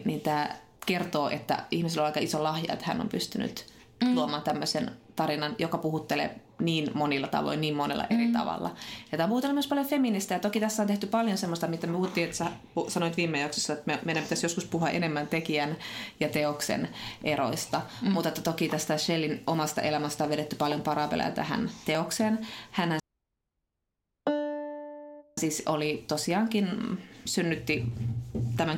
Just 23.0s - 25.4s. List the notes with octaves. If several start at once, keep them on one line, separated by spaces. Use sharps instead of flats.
D4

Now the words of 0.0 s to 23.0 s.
niin tämä kertoo, että ihmisellä on aika iso lahja, että hän on pystynyt mm. luomaan tämmöisen tarinan, joka puhuttelee niin monilla tavoin, niin monella eri mm. tavalla. Ja tämä puhutaan myös paljon feministä, ja toki tässä on tehty paljon semmoista, mitä me puhuttiin, että sä sanoit viime jaksossa, että me, meidän pitäisi joskus puhua enemmän tekijän ja teoksen eroista. Mm. Mutta että toki tästä Shellin omasta elämästä on vedetty paljon parabeleja tähän teokseen. Hänhän